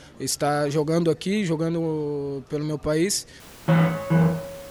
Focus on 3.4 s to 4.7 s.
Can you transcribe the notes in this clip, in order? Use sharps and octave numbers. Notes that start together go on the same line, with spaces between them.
G#2 E3 C#5
F#2 E3